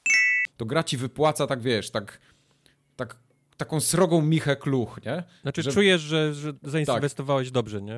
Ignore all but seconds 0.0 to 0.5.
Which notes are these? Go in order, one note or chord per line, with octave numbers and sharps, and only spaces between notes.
B6 C#7 E7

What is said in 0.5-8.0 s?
to gra ci wypłaca tak, wiesz, tak, tak taką srogą michę kluch, nie? Znaczy Że- czujesz, że, że zainwestowałeś dobrze, nie?